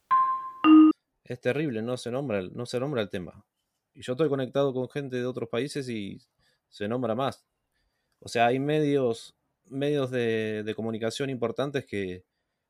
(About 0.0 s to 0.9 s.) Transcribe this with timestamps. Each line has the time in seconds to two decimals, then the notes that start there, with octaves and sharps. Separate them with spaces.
0.11 C6
0.64 D#4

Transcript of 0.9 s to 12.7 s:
es terrible, no se nombra, no se nombra el tema. Y yo estoy conectado con gente de otros países y se nombra más. O sea, hay medios, medios de, comunicación importantes que,